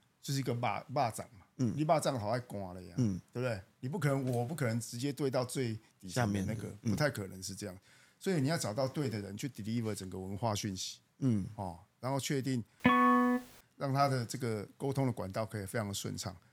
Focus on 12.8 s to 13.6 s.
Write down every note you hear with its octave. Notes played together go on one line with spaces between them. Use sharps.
B3 C#6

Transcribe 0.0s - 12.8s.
就是一个霸霸掌嘛，嗯，你霸掌好爱刮了呀，嗯，对不对？你不可能，我不可能直接对到最底下面那个，不太可能是这样。所以你要找到对的人去 deliver 整个文化讯息，嗯，哦，然后确定。